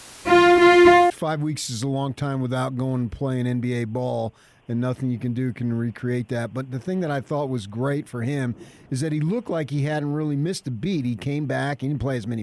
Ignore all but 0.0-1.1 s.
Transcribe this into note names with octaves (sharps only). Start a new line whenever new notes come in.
F4
F4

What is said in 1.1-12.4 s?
five weeks is a long time without going and playing NBA ball, and nothing you can do can recreate that. But the thing that I thought was great for him is that he looked like he hadn't really missed a beat. He came back, he didn't play as many